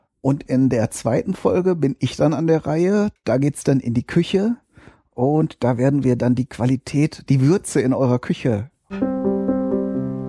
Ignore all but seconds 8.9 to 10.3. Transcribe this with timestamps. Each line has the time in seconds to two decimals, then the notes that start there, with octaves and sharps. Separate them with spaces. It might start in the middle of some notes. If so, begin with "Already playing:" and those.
Already playing: G3
9.02 C4
9.25 G3
9.48 C4
9.71 G3
9.94 C3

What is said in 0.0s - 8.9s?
Und in der zweiten Folge bin ich dann an der Reihe. Da geht's dann in die Küche. Und da werden wir dann die Qualität, die Würze in eurer Küche